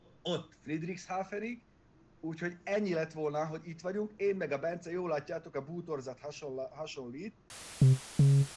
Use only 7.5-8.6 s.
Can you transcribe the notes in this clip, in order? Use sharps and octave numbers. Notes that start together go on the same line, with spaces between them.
C3
C#3